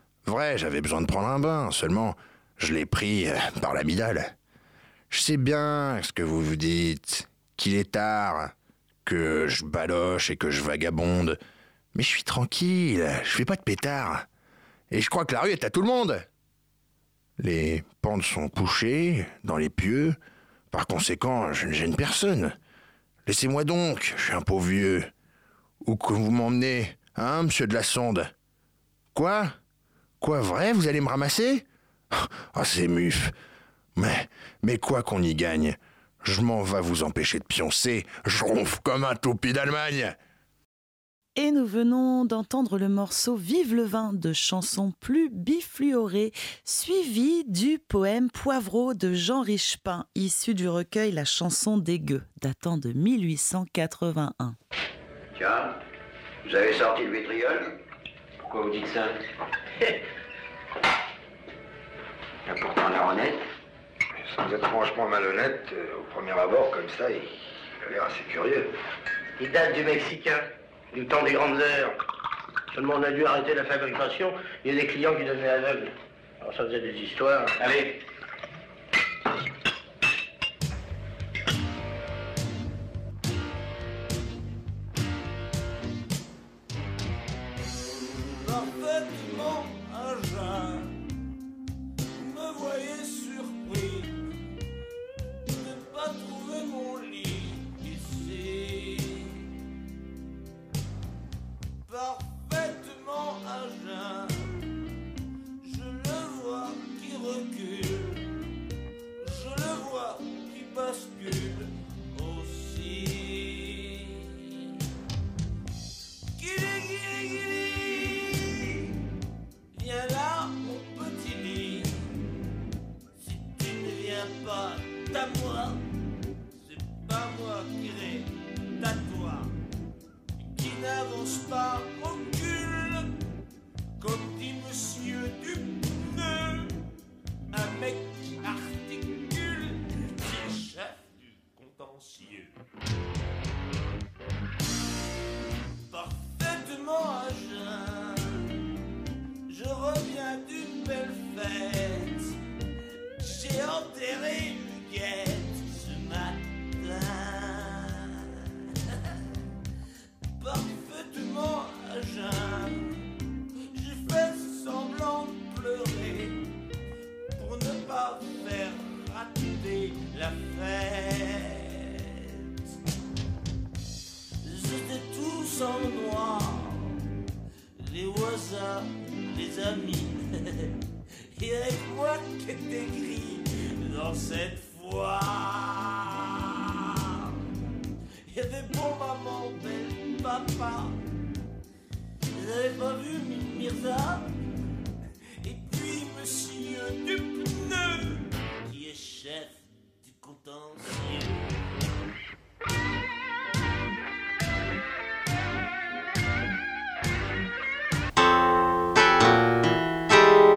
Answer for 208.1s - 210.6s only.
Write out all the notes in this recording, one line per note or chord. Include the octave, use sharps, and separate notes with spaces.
F2 C4 A4 C#5
G4 A4 B4 C#5 G5 G#5
A#2 F#4
E3
G3 G#3 G4 A4 E5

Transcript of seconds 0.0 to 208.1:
Vrai, j'avais besoin de prendre un bain, seulement je l'ai pris euh, par l'amidale. Je sais bien ce que vous vous dites, qu'il est tard, que je baloche et que je vagabonde, mais je suis tranquille, je fais pas de pétard. Et je crois que la rue est à tout le monde. Les pentes sont couchées dans les pieux, par conséquent, je ne gêne personne. Laissez-moi donc, je suis un pauvre vieux. Où que vous m'emmenez, hein, monsieur de la sonde? Quoi? Quoi, vrai, vous allez me ramasser? Ah, c'est muf. Mais, mais quoi qu'on y gagne, je m'en vais vous empêcher de pioncer, je ronfle comme un toupie d'Allemagne. Et nous venons d'entendre le morceau Vive le vin de chansons plus bifluorées, suivi du poème Poivreau de Jean Richepin, issu du recueil La chanson des gueux, datant de 1881. Tiens, vous avez sorti le vitriol? Pourquoi vous dites ça? Il y a pourtant l'air honnête. Sans être franchement malhonnête, euh, au premier abord, comme ça, il a l'air assez curieux. Il date du Mexicain, du temps des grandes heures. Seulement on a dû arrêter la fabrication, il y a des clients qui devenaient aveugles. Alors ça faisait des histoires. Allez, parfaitement à jeun. Me voyez surpris de ne pas trouver mon lit Parfaitement à jeun. Je le vois qui recule. Je le vois qui bascule aussi. Guili, guili, guili. Viens là, mon petit lit. Si tu ne viens pas à moi, c'est pas moi qui. Qui n'avance pas, recule. Comme dit monsieur du pneu. Un mec qui articule, qui est chef du contentieux. Parfaitement la tous en noir, les voisins, les amis, et avec moi qui était gris dans cette foire? Il y avait bon maman, belle papa, vous avez pas vu Mi- Mirza? Et puis monsieur du pneu, qui est chef